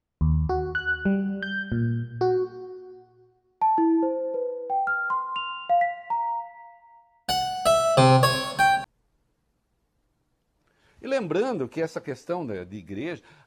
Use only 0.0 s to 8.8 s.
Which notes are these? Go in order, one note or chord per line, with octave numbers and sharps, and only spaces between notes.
D#2
F#4
F#6
G3
G6
A#2
F#4
A5
E4
C5
B4
G5
F6
C6
F7
F5
B6
A#5
F#5
E5
C3
C#5
G5